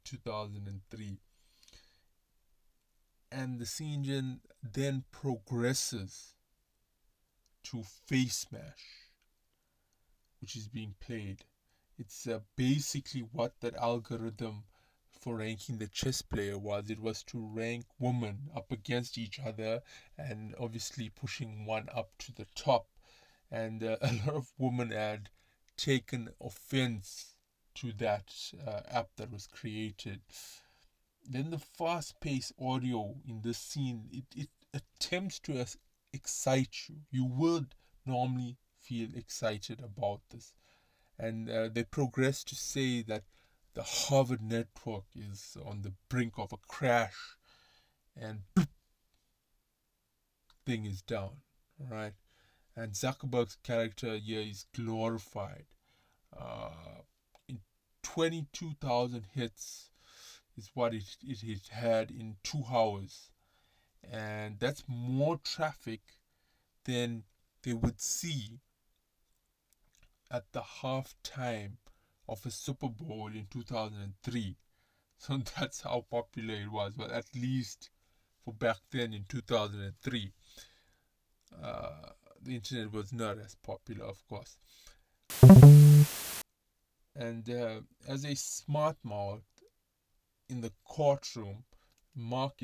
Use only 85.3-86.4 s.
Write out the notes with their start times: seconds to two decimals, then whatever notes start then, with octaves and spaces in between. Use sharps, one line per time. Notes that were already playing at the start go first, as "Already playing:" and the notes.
85.43 C3
85.49 G3
85.56 C3
85.62 D3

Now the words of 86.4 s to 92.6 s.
And uh, as a smart mouth in the courtroom, Mark